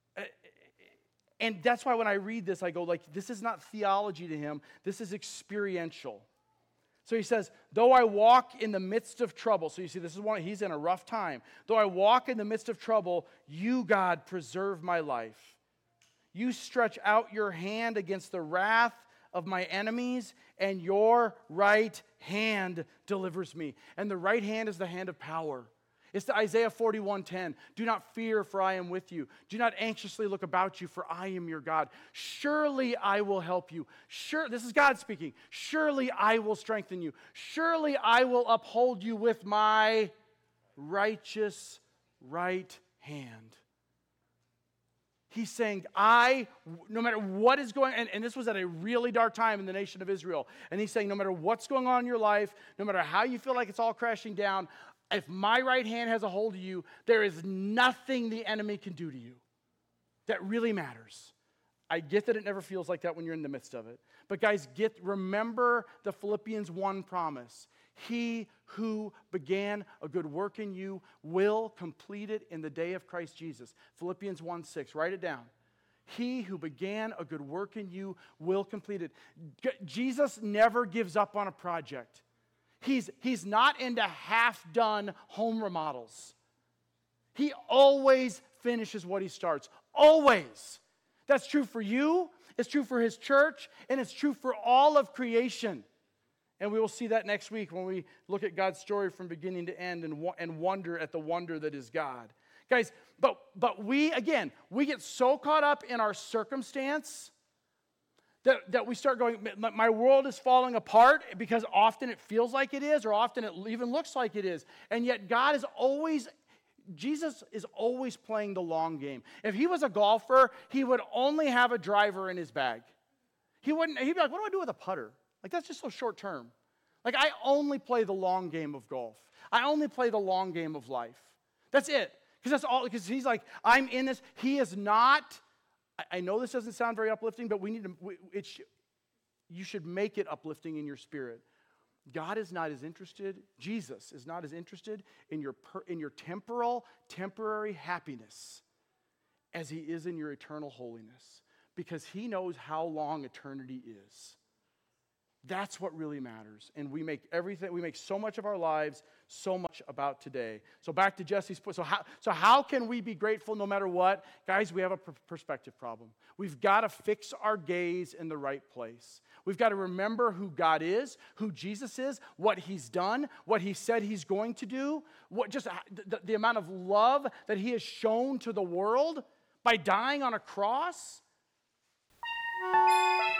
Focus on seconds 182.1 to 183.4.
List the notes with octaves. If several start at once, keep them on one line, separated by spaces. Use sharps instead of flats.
A#5
F#4
A5
A6 C7 D#7
E5 E6